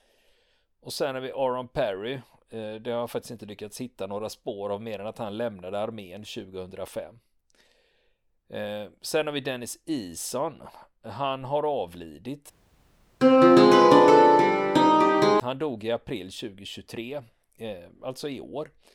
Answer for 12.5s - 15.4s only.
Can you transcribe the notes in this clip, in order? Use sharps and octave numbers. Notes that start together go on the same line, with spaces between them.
C4
F3
G#3
B4
D4
A4
G3
D#4
G4
G#3